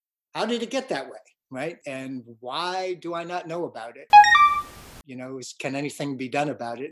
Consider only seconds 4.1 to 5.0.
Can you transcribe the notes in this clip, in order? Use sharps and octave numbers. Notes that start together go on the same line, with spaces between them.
G#5
A#6
D6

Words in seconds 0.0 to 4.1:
how did it get that way, right? And why do I not know about it?